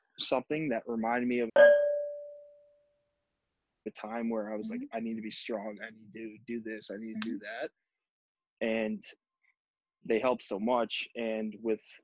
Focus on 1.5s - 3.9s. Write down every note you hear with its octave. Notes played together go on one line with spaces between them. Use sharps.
C#5 D5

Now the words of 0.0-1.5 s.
something that reminded me of